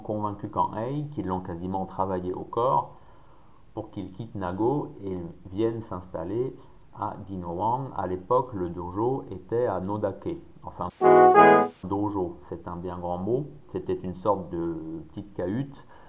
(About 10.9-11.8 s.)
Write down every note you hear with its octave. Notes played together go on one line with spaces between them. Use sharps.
G#2 E3 G#3 B3 F#4
A2 E3 G#3 B3 G#4